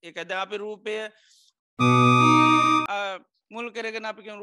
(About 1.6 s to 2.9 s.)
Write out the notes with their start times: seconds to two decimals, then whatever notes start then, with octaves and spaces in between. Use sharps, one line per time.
1.80 B2 D6 D#6
2.17 D#4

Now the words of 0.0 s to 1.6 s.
ඒක ඇද අපි රූපය